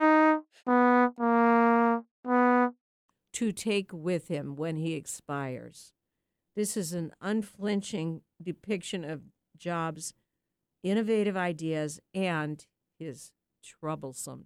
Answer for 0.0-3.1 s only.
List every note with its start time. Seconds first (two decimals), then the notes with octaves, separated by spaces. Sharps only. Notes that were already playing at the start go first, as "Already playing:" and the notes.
Already playing: D#4
0.67 B3
1.21 A#3
2.27 B3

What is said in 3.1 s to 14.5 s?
to take with him when he expires. This is an unflinching depiction of Jobs' innovative ideas and his troublesome